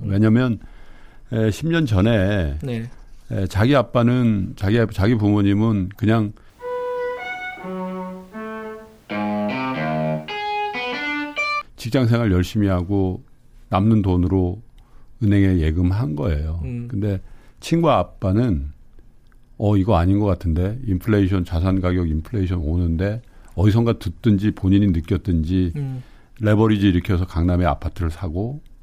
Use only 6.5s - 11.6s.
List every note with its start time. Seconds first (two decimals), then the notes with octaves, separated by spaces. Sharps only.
6.62 B4
7.20 F#5
7.60 F#3
8.33 A3
9.11 G#2
9.50 C3
9.75 D#2
10.29 G#4
10.75 B3
10.94 D4
11.38 D5